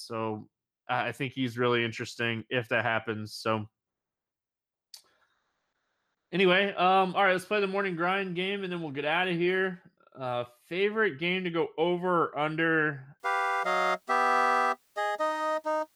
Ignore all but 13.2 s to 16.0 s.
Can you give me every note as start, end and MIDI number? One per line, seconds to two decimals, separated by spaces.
13.24 13.63 67
13.24 13.63 71
13.24 13.63 77
13.65 13.94 54
13.65 13.94 75
13.65 13.94 77
14.09 14.72 59
14.09 14.72 67
14.09 14.72 76
14.97 15.15 68
14.97 15.15 75
15.20 15.57 63
15.20 15.57 75
15.65 15.82 63